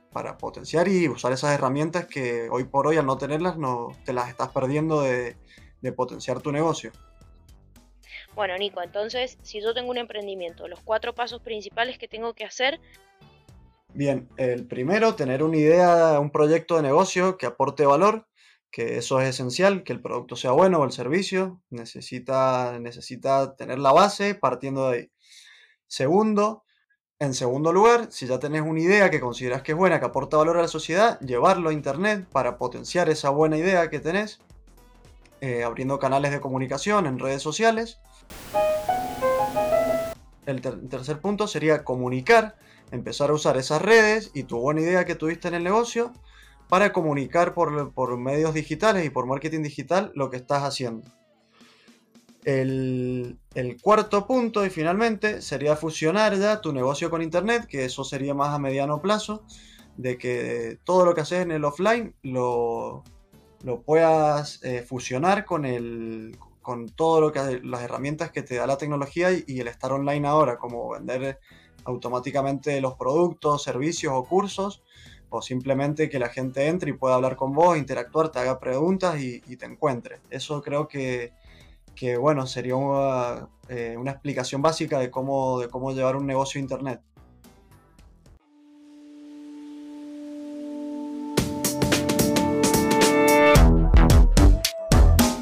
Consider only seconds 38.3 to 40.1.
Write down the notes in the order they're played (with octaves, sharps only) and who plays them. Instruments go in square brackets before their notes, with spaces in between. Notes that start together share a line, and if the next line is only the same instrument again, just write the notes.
[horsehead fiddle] D#5 [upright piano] G#5
[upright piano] F#5
[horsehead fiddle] C5
[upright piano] G#5
[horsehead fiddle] D#5 [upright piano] G#5
[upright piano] E5
E5